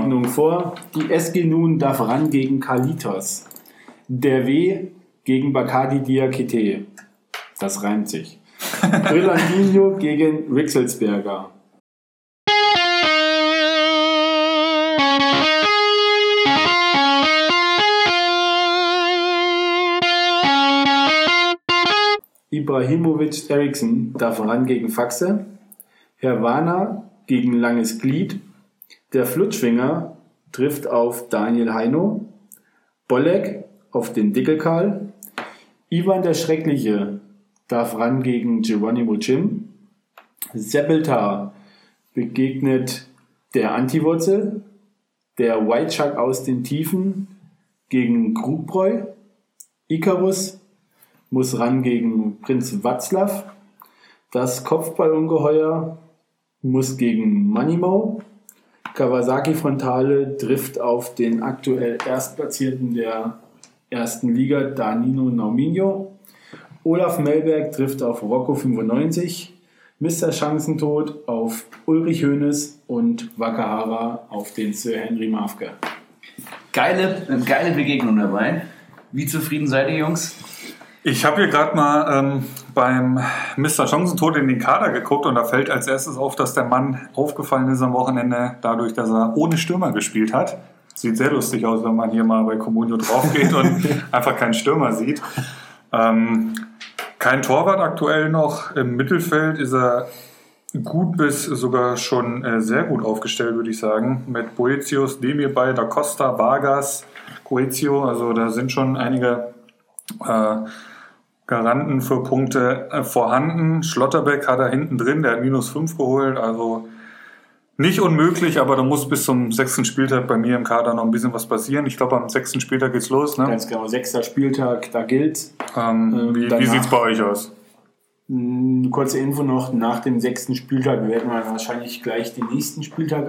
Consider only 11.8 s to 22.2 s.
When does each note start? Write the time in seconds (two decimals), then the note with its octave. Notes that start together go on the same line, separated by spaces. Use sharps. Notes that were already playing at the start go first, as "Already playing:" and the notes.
12.48 G#4
12.76 F4
13.03 D#4
14.99 C#4
15.20 C#4
15.33 F4
15.41 D#4
15.62 G#4
16.46 C#4
16.56 D#4
16.66 F4
16.94 C#4
17.22 D#4
17.50 F4
17.78 G#4
18.06 F4
20.02 F4
20.44 C#4
20.85 C#4
21.07 D#4
21.28 F4
21.69 F4
21.86 F4
21.90 G#4